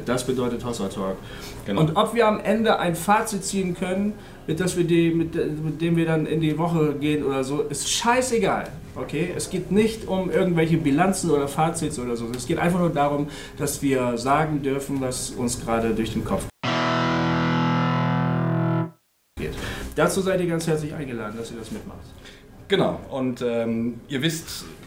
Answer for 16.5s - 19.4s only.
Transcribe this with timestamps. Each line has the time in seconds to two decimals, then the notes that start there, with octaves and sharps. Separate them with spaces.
16.65 B2 E3